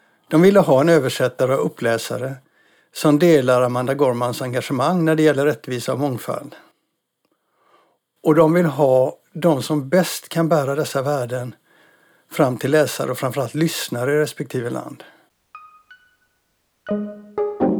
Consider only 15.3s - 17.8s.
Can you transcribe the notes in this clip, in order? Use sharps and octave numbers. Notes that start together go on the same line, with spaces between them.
D#6
F#6
G#3 D#5 F#6
G#4 D5
F#3 G3 A3 C4 D#4 F#4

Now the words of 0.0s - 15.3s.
de ville ha en översättare och uppläsare som delar Amanda Gormans engagemang när det gäller rättvisa och mångfald. Och de vill ha de som bäst kan bära dessa värden fram till läsare och framförallt lyssnare i respektive land.